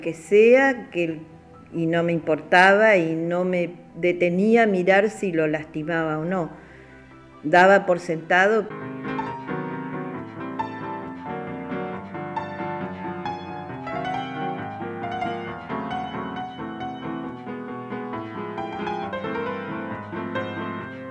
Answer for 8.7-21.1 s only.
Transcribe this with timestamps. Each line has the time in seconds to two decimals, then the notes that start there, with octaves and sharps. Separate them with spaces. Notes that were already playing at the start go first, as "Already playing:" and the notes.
Already playing: C3 D#3 G#3 C4
8.81 C3
9.04 D#3 G#3 C4
9.18 A5
9.26 C3 A#5
9.48 D#3 F#3 B3
9.71 C3
9.93 D#3 F#3 B3
10.14 A2
10.36 E3 G3 C4
10.59 A2 A5
10.81 E3 G3 C4
11.03 F2
11.26 D3 F#3 A#3
11.47 F2
11.70 D3 F#3 A#3
11.93 G2
12.14 D3 F3
12.36 G2 A5
12.59 D3 F3
12.81 F#2
13.03 D3 F3
13.25 F#2 G#5
13.47 D3 F3
13.69 C3
13.87 E5
13.91 D#3 F#3 F5
14.05 F#5
14.14 C3 G5
14.35 D#3
14.41 F#3
14.58 G#2
14.80 F3 A#3
15.02 G#2 F5
15.12 F#5
15.21 F3 A#3 F5
15.47 E2
15.69 C#3 F#3 A3 C4
15.91 E2 F#5
16.14 C#3 F#3 A3 C4
16.36 C3 F#5
16.58 E3 A3 C4
16.80 C3 F#5
17.02 E3 A3 C4
17.24 B2
17.46 G#3 B3
17.68 B2
17.90 G#3 B3
18.13 A2
18.35 F3 G#3
18.57 A2 G5
18.73 G5
18.79 F3 G#3
18.87 G#5
19.02 G2
19.13 C5
19.24 E3 A3 C4 A4
19.35 A#4
19.46 G2 B4
19.68 E3 A3 C4
19.91 G#2
20.12 F3 A3 C4
20.35 G#2 C5
20.57 F3 A3 C4
20.78 C3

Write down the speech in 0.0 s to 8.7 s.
que sea que, y no me importaba y no me detenía a mirar si lo lastimaba o no. Daba por sentado